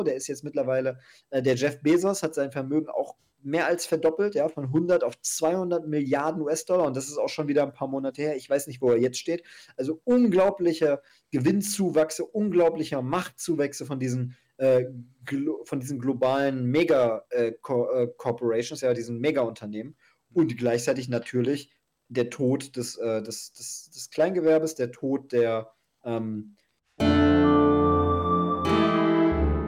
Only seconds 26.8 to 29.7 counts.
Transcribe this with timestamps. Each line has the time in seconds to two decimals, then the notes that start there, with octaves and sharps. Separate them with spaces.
27.00 F2 D3 A3 D4 E5
27.43 D6
28.65 E3 G#3 A3 E4 G4
29.31 D2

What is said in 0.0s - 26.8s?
Der ist jetzt mittlerweile, äh, der Jeff Bezos hat sein Vermögen auch mehr als verdoppelt, ja, von 100 auf 200 Milliarden US-Dollar und das ist auch schon wieder ein paar Monate her. Ich weiß nicht, wo er jetzt steht. Also unglaublicher Gewinnzuwachse, unglaublicher Machtzuwächse von diesen äh, von diesen globalen Mega-Corporations, äh, äh ja, diesen Mega-Unternehmen und gleichzeitig natürlich der Tod des, des, des, des, Kleingewerbes, der Tod der, ähm,